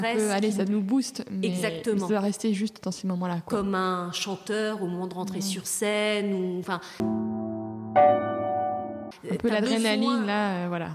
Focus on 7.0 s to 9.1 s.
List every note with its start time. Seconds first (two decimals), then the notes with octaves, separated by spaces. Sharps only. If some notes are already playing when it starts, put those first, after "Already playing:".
Already playing: A2 F#3 E4
7.96 D5 F#5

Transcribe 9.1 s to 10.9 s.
Un peu l'adrénaline là, euh, voilà.